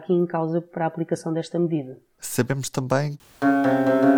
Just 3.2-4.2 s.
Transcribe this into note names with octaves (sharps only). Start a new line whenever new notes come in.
C#3
C3
C3
C#3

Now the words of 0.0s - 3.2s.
aqui em causa para a aplicação desta medida. Sabemos também